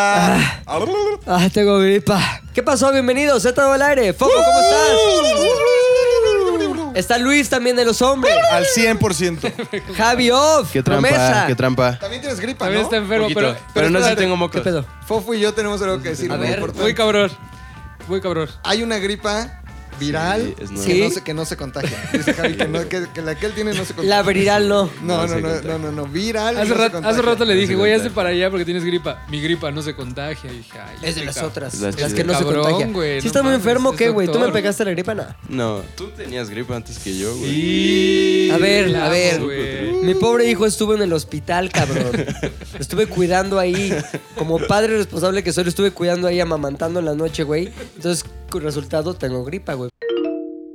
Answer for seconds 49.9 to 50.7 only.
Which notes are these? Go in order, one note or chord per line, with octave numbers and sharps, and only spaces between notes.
A#4
F4
D#4
E5